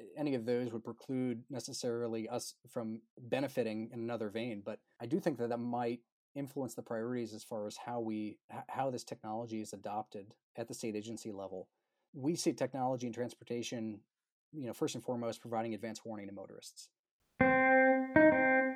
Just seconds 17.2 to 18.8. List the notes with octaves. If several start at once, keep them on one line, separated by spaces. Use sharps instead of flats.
C4
D#4
C4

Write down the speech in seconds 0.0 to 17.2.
any of those would preclude necessarily us from benefiting in another vein, but I do think that that might influence the priorities as far as how we how this technology is adopted at the state agency level. We see technology and transportation you know, first and foremost, providing advance warning to motorists,